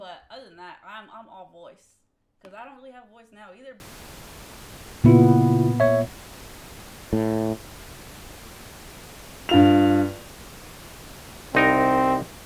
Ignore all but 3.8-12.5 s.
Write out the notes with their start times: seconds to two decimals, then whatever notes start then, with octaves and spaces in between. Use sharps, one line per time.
5.04 A#2 C#3 B3 E4 F4
5.80 C#5 E5
7.13 A2
9.49 G2 F4 F7
11.55 C2 C4 D#4 A#4